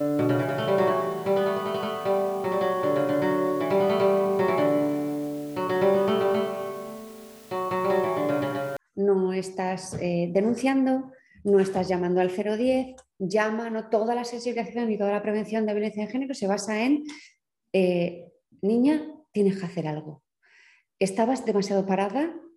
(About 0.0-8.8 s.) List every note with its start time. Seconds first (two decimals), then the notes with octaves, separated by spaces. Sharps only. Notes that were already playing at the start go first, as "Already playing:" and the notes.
Already playing: D3
0.19 B2
0.29 C#3
0.39 E3
0.49 C#3
0.58 A3
0.68 G3
0.78 F#3
0.87 E3
1.26 G3
1.36 B3
1.46 A3
1.56 B3
1.66 A3
1.74 B3
1.83 A3
2.05 G3
2.44 F#3
2.52 G3
2.61 F#3
2.83 D3
2.96 C#3
3.09 D3
3.22 F#3
3.60 E3
3.70 G3
3.80 B3
3.89 A3
4.00 G3
4.39 F#3
4.48 E3
4.58 D3
5.56 F#3
5.69 F#3
5.81 G3
5.94 B3
6.08 A3
6.21 G3
6.34 A3
7.51 F#3
7.71 F#3
7.84 G3
7.90 F#3
8.04 E3
8.17 D3
8.29 C#3
8.42 C#3
8.55 C#3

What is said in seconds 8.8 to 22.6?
no estás eh, denunciando, no estás llamando al 010, llama, no toda la sensibilización y toda la prevención de violencia de género se basa en, eh, niña, tienes que hacer algo. Estabas demasiado parada,